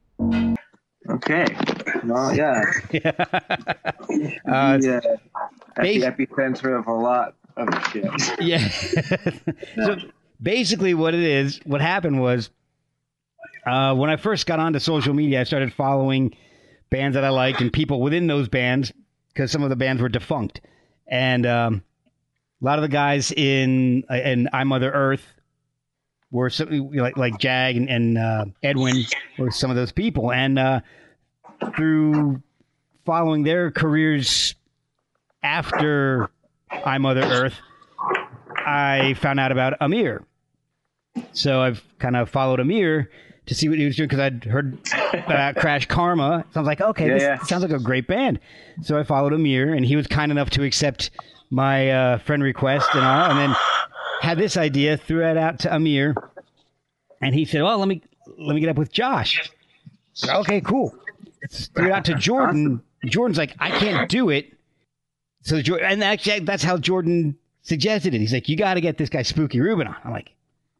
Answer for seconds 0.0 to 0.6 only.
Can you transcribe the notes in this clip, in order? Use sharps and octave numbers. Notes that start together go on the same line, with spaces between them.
F#1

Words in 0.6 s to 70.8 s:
Okay. Well, yeah. Uh, yeah. At bas- the epicenter of a lot of shit. yeah. so basically, what it is, what happened was, uh, when I first got onto social media, I started following bands that I liked and people within those bands because some of the bands were defunct, and um, a lot of the guys in in I Mother Earth were some, like like Jag and, and uh, Edwin were some of those people, and uh, through following their careers after I Mother Earth, I found out about Amir. So I've kind of followed Amir to see what he was doing because I'd heard about Crash Karma. So I was like, okay, Yeah, this yeah. sounds like a great band. So I followed Amir, and he was kind enough to accept my uh, friend request and all, and then had this idea, threw it out to Amir, and he said, "Well, let me let me get up with Josh." Okay, cool. Threw it out to Jordan. Jordan's like, "I can't do it." So Jordan, and actually, that's how Jordan suggested it. He's like, "You got to get this guy Spooky Ruben on." I'm like,